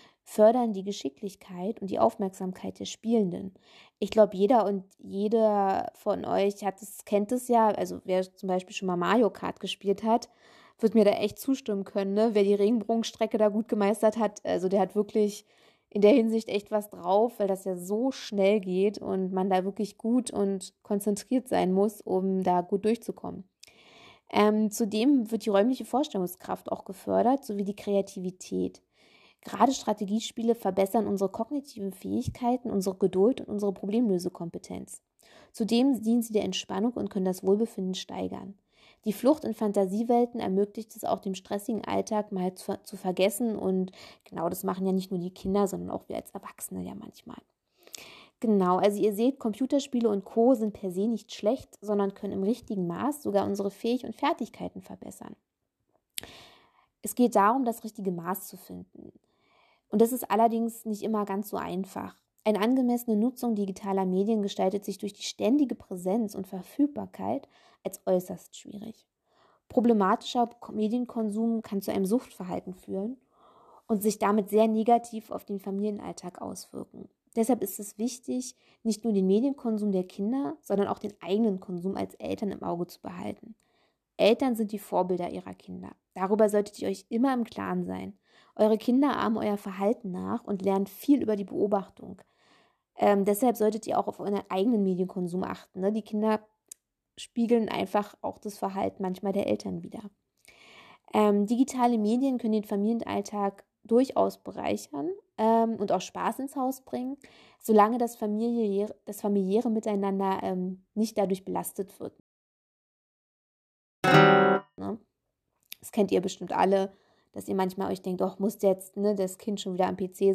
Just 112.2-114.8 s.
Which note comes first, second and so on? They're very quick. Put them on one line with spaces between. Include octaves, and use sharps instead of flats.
F#3 C4 D#3 G3